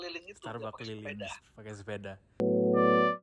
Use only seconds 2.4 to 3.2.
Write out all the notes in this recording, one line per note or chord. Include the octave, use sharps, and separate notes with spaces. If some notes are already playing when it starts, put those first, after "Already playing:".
Already playing: A2 F#3 B3
D5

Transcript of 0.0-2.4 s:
keliling itu Starbucks pakai keliling sepeda. pakai sepeda.